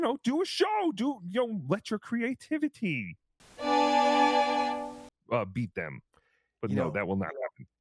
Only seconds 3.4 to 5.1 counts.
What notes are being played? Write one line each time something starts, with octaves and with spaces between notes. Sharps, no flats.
B3 D4 D5 G#5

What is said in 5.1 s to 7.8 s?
uh, beat them. But You no, know, that will not happen.